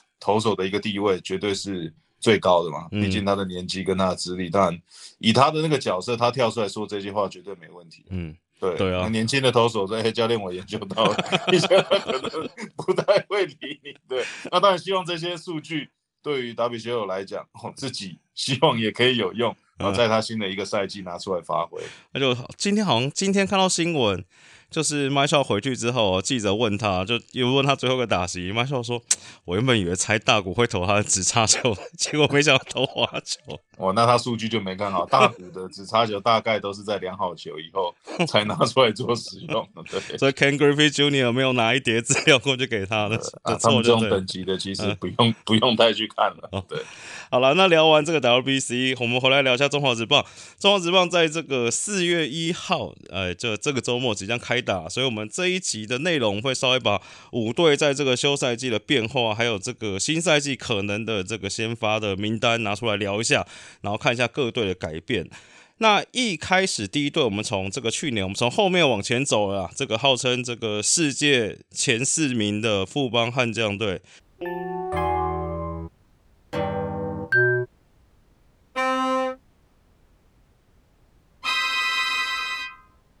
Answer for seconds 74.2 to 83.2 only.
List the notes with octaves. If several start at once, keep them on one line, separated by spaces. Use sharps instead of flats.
F3 F#4 A5
E2 E4 D5 G#5 C6
E2 G2 D#3
B2 G6
C4
C6 D#6 E6 G6 B6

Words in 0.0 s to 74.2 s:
投手的一个地位，绝对是最高的嘛。嗯毕竟他的年纪跟他的资历，当然以他的那个角色，他跳出来说这句话绝对没问题。嗯，对对啊年轻的投手说：“哎，教练，我研究到了，以前他可能不太会理你。”对，那当然希望这些数据对于达比修尔来讲，我，自己 希望也可以有用，然后在他新的一个赛季拿出来发挥。那就今天好像今天看到新闻，就是麦少回去之后，记者问他，就又问他最后一个打席，麦少说：“我原本以为猜大谷会投他的直插球， 结果没想到投滑球。哦，那他数据就没看好，大股的直插球大概都是在量好球以后才拿出来做使用的。对，所以 Ken Griffey Jr. 没有拿一叠资料过去给他的，啊，的他们这种等级的其实不用不用太去看了。对，好了，那聊完这个 WBC，我们回来聊一下中华职棒。中华职棒在这个四月一号，呃，这这个周末即将开打，所以我们这一集的内容会稍微把五队在这个休赛季的变化，还有这个新赛季可能的这个先发的名单拿出来聊一下，然后看一下各队的改变。那一开始第一队，我们从这个去年，我们从后面往前走了，这个号称这个世界前四名的富邦悍将队，